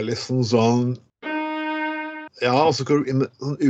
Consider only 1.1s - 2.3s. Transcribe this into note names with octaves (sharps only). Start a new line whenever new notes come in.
D#4